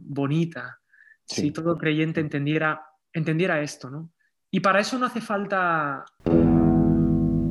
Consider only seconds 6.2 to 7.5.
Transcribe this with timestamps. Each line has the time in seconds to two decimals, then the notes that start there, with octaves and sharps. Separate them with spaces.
6.26 G#1 E2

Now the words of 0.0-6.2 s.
bonita si todo creyente entendiera, entendiera esto. ¿no? Y para eso no hace falta